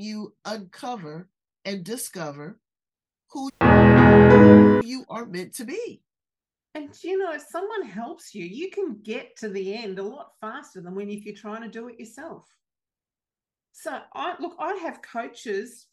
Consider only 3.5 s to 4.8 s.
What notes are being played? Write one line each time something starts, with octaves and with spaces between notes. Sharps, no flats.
E2 B2 G#3
E2 B2 G#3
G#2 G#3 B4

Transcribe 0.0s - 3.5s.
you uncover and discover who